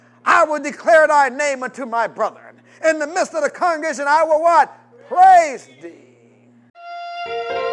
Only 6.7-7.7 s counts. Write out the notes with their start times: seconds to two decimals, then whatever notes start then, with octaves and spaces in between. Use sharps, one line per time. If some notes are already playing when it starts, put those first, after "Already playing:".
6.80 F5
7.26 A#4
7.50 C5
7.56 A#4